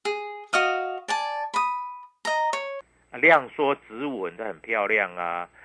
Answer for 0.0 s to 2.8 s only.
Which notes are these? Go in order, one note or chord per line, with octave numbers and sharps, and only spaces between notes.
G#4
F#4 D#5 F5 D#6
D5 G#5 A5
B5 D#6
D#5 A#5
C#5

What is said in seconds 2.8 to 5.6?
量缩止稳的很漂亮啊，